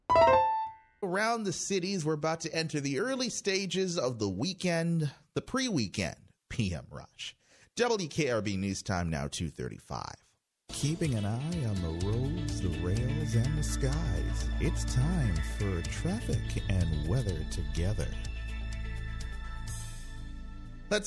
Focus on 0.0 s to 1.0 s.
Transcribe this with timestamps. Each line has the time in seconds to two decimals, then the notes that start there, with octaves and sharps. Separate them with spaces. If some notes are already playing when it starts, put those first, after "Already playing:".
0.10 B5
0.16 E5
0.21 A#5
0.27 C5
0.33 A5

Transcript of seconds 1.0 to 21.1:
around the cities. We're about to enter the early stages of the weekend, the pre weekend PM rush. WKRB News Time now 235. Keeping an eye on the roads, the rails, and the skies. It's time for traffic and weather together. Let's